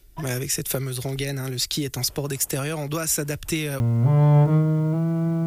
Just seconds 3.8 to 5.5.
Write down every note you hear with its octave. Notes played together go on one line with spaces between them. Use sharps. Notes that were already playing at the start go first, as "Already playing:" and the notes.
Already playing: A#2
D3
D#3
E3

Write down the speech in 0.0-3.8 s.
avec cette fameuse rengaine, hein, le ski est un sport d'extérieur, on doit s'adapter euh,